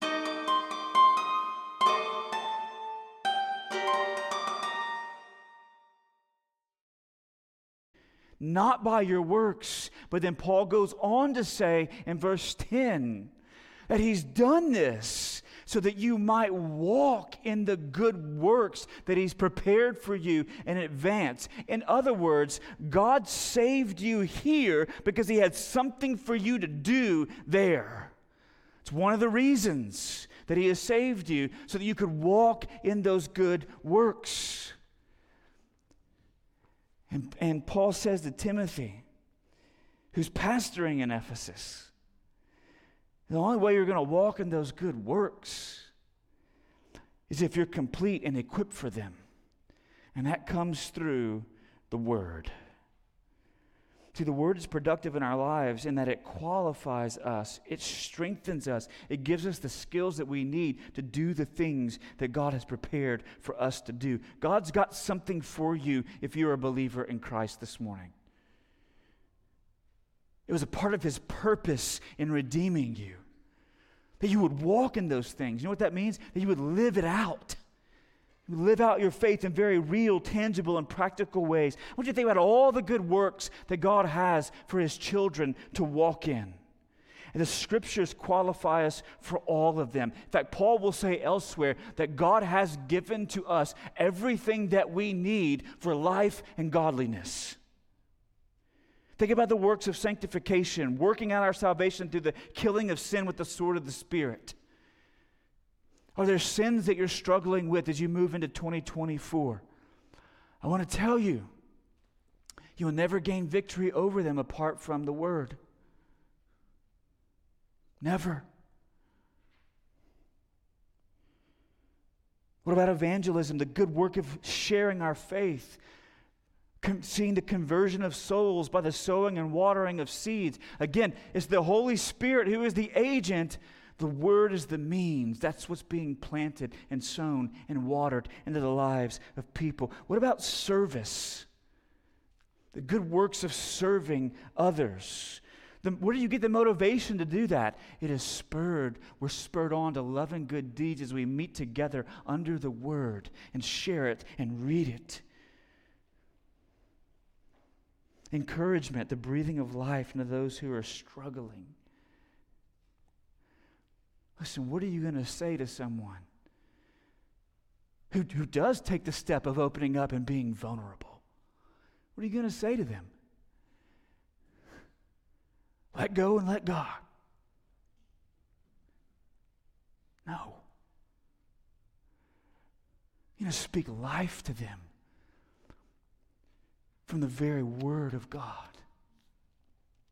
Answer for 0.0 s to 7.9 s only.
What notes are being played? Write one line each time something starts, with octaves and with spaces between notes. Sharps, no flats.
D#4 A4 D#5 D6
D6
C6
D6
C6
D#6
C6
A4 D#5 D6
A5
G5
G4 A#4 D5
C6
A#5
A#5
D6
D6
A#5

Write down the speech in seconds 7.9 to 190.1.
Not by your works. But then Paul goes on to say in verse 10 that he's done this so that you might walk in the good works that He's prepared for you in advance. In other words, God saved you here because He had something for you to do there. It's one of the reasons that He has saved you so that you could walk in those good works. And, and Paul says to Timothy, who's pastoring in Ephesus, the only way you're going to walk in those good works is if you're complete and equipped for them. And that comes through the Word. See, the Word is productive in our lives in that it qualifies us, it strengthens us, it gives us the skills that we need to do the things that God has prepared for us to do. God's got something for you if you're a believer in Christ this morning. It was a part of His purpose in redeeming you. That you would walk in those things. You know what that means? That you would live it out. Live out your faith in very real, tangible, and practical ways. I want you to think about all the good works that God has for His children to walk in. And the scriptures qualify us for all of them. In fact, Paul will say elsewhere that God has given to us everything that we need for life and godliness. Think about the works of sanctification, working out our salvation through the killing of sin with the sword of the Spirit. Are there sins that you're struggling with as you move into 2024? I want to tell you, you will never gain victory over them apart from the Word. Never. What about evangelism, the good work of sharing our faith? Seeing the conversion of souls by the sowing and watering of seeds. Again, it's the Holy Spirit who is the agent. The Word is the means. That's what's being planted and sown and watered into the lives of people. What about service? The good works of serving others. The, where do you get the motivation to do that? It is spurred. We're spurred on to loving good deeds as we meet together under the Word and share it and read it encouragement, the breathing of life into those who are struggling. Listen, what are you going to say to someone who, who does take the step of opening up and being vulnerable? What are you going to say to them? Let go and let God. No. You know, speak life to them from the very Word of God.